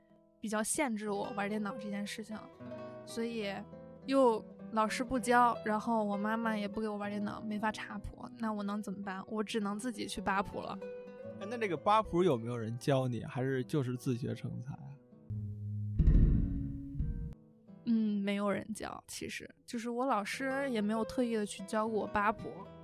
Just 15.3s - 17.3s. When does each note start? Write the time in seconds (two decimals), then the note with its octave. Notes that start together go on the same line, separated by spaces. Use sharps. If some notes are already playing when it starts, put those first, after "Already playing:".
Already playing: G#2
15.99 D#3
16.07 C#3
16.14 B2
16.22 C#3
16.99 D#3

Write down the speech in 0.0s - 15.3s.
比较限制我玩电脑这件事情，所以又老师不教，然后我妈妈也不给我玩电脑，没法查谱，那我能怎么办？我只能自己去扒谱了。哎，那这个八谱有没有人教你，还是就是自学成才？